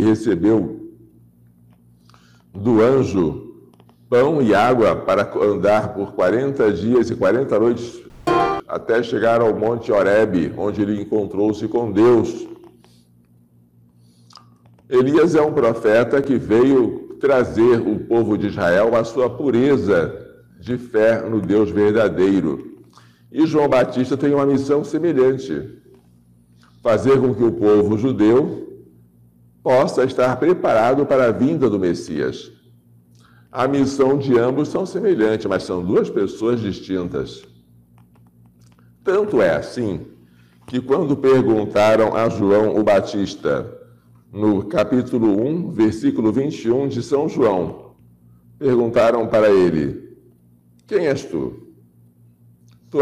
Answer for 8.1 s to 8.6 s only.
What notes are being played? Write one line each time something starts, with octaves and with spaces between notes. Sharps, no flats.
C3 E3 G3 A#3 F4
G4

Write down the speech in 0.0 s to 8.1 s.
recebeu do anjo pão e água para andar por 40 dias e 40 noites